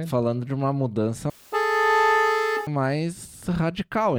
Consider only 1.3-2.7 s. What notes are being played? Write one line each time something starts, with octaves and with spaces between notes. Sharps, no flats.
G#4 A4 A5